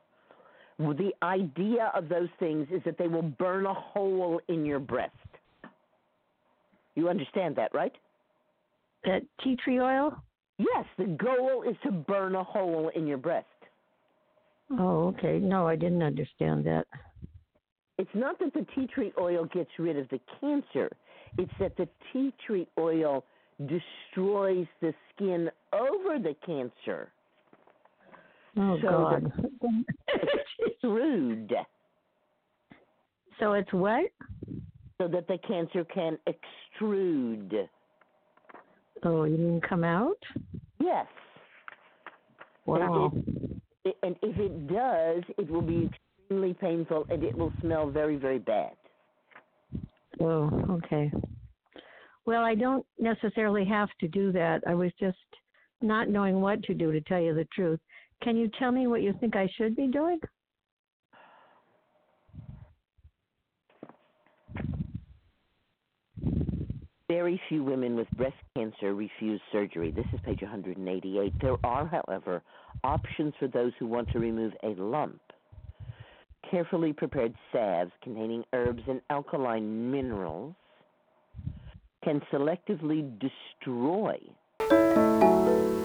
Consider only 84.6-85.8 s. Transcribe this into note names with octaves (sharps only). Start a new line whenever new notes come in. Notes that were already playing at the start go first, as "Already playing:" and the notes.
Already playing: A4
E4 C#5
E5
A3 D#5
F#3 E5 G#5
A4 B4